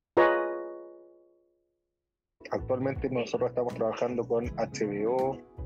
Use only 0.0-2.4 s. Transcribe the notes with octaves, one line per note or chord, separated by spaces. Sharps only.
F4 G#4 B4 C#5 D#5 A#5